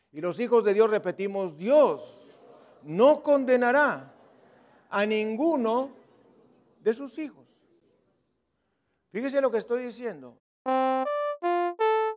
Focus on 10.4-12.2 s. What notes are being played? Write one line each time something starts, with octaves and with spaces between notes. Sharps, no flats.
C4
D5
F4
A4